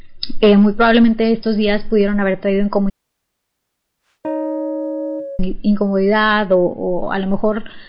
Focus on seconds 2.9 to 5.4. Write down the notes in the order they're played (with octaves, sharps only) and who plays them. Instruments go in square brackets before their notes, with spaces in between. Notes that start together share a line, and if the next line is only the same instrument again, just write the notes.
[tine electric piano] D#4 [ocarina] C#5